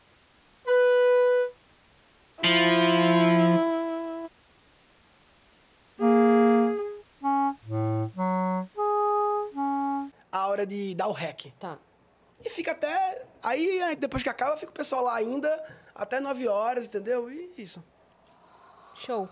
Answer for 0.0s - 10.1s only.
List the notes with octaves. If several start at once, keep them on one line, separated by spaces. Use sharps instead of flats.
B4
F3 E4
A#3 G#4
C#4
A2
F#3
G#4
C#4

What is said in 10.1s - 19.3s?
a hora de dar o rec. Tá. E fica até. Aí depois que acaba, fica o pessoal lá ainda até 9 horas, entendeu? E isso. Show.